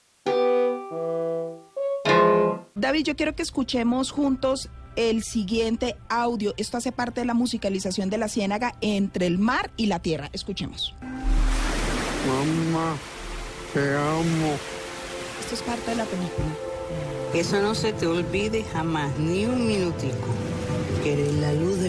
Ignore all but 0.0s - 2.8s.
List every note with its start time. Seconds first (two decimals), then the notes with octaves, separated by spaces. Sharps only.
0.26 B3 G4
0.92 E3
1.76 C#5
2.05 E2 F3 G#3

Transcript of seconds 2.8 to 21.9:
David, yo quiero que escuchemos juntos el siguiente audio. Esto hace parte de la musicalización de la ciénaga entre el mar y la tierra. Escuchemos. Mamá, te amo. Esto es parte de la película. Eso no se te olvide jamás, ni un minutico. Que eres la luz de